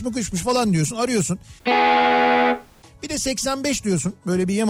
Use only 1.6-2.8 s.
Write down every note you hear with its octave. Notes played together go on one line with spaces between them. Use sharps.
B3 G#4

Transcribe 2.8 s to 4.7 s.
Bir de 85 diyorsun böyle bir yem